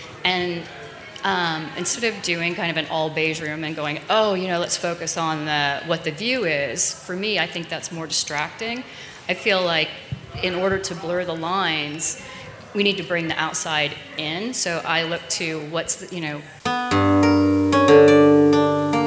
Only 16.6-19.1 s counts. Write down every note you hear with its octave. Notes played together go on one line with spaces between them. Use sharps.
B3
G2
A#4
C#4
D3
D5
D4
A#3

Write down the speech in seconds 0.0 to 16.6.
And um, instead of doing kind of an all beige room and going, oh, you know, let's focus on the, what the view is, for me, I think that's more distracting. I feel like in order to blur the lines, we need to bring the outside in. So I look to what's the, you know,